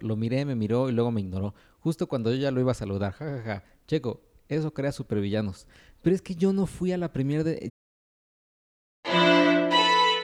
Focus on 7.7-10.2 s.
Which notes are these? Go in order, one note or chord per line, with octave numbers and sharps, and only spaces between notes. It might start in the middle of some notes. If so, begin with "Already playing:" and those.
F3 D4 E4 C5
A4 B4 B5